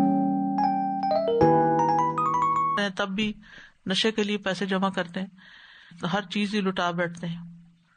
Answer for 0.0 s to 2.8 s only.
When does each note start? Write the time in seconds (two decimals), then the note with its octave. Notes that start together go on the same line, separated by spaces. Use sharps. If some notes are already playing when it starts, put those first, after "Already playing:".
Already playing: E3 G3 A#3 C#4 G5
0.58 G#5
0.64 G5
1.03 G5
1.11 D#5
1.16 E5
1.28 A#4
1.41 D#3 A#3 E4 G4 B4 G#5
1.79 A#5
1.89 G#5
1.99 B5
2.18 D#6
2.26 C#6
2.34 B5
2.42 C#6
2.56 C#6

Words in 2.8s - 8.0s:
ہیں، تب بھی نشے کے لیے پیسے جمع کرتے ہیں ہر چیز ہی لٹا بیٹھتے ہیں۔